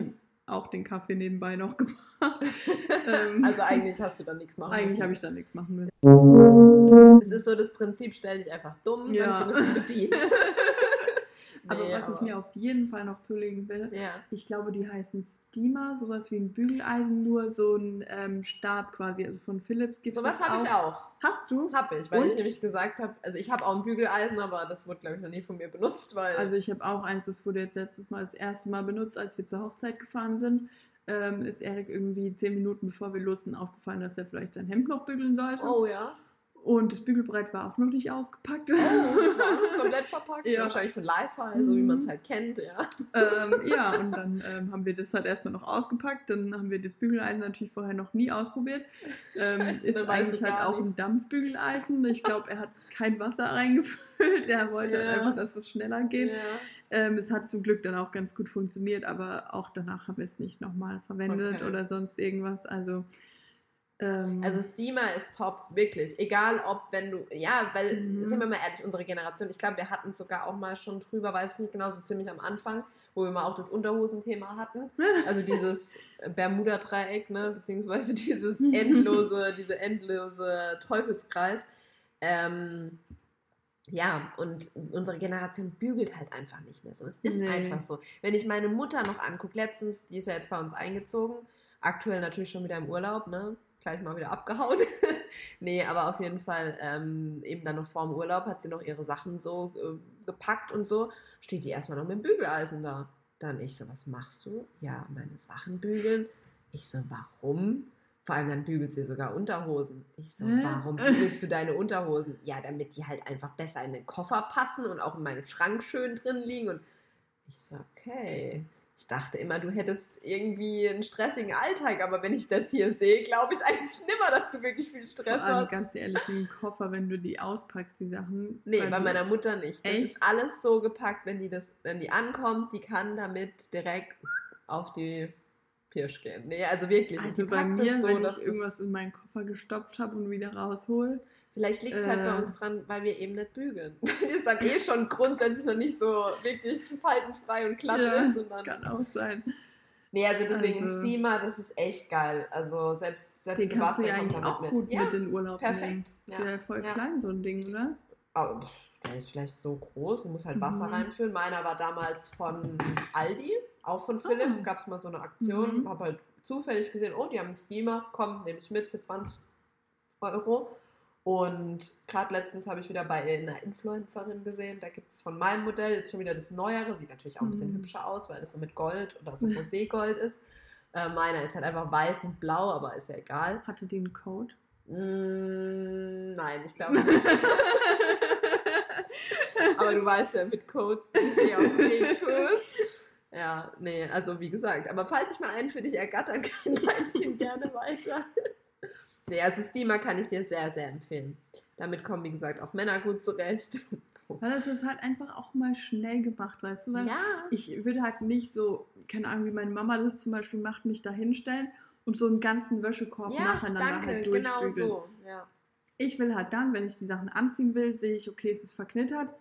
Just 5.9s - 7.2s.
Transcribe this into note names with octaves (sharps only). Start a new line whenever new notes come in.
C#3
A#3
A#3